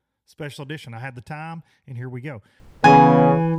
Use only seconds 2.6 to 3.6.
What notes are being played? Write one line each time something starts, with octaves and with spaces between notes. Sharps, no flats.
C#3 E3 B3 G#5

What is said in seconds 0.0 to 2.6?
special edition. I had the time, and here we go.